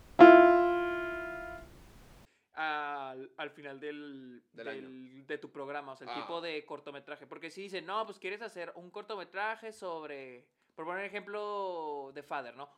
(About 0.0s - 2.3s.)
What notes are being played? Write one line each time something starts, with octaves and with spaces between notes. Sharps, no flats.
E4 F4